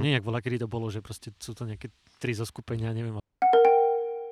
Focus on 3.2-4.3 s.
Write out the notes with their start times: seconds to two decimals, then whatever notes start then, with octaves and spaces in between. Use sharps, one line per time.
3.42 F#5
3.53 A#4
3.65 G5